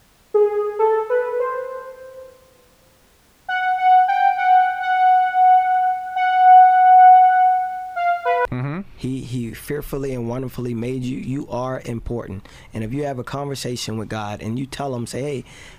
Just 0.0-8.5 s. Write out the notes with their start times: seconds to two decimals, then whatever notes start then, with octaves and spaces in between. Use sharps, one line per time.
0.34 G#4
0.79 A4
1.10 B4
1.40 C5
3.48 F#5
3.78 F#5
4.08 G5
4.38 F#5
4.82 F#5
6.16 F#5
7.96 F5
8.25 B4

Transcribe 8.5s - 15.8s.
Mm-hmm. He He fearfully and wonderfully made you. You are important. And if you have a conversation with God and you tell Him, say, "Hey."